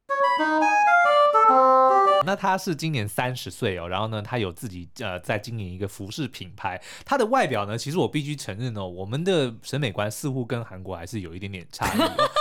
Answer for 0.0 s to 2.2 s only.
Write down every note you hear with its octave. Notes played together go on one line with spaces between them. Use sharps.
C#5
B5
D#4
G#5
F5
D5
A4
C4
G4
D5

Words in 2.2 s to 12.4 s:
那他是今年三十岁哦，然后呢，他有自己呃在经营一个服饰品牌。他的外表呢，其实我必须承认哦，我们的审美观似乎跟韩国还是有一点点差异，哦。